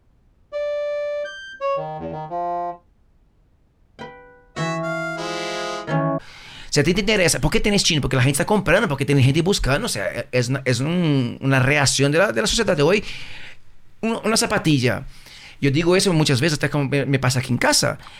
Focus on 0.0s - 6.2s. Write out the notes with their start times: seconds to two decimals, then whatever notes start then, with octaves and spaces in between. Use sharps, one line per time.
0.53 D5
1.25 G6
1.61 C#5
1.77 D#3
1.99 E2
2.11 D#3
2.30 F3
3.99 B4 G5
4.56 E3 F#4 E5
4.83 F5
5.17 F3 G#3 E4
5.87 D#3 E3 C#4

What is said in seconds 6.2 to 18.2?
Si a ti te interesa, ¿por qué chino? Porque la gente está comprando, porque tiene gente buscando. O sea, es, una- es un- una reacción de la, de la sociedad de hoy. Un- una zapatilla. Yo digo eso muchas veces, hasta como me, pasa aquí en casa.